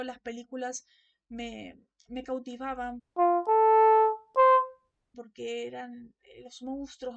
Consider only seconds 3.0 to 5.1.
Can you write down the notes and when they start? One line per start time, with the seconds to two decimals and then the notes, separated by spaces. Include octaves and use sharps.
3.18 F4
3.48 A4
4.37 C5